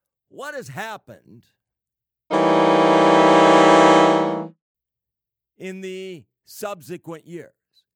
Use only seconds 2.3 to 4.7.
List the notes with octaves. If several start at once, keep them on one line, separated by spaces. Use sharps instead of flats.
E3 G3 A3 A#3 D#4 C#5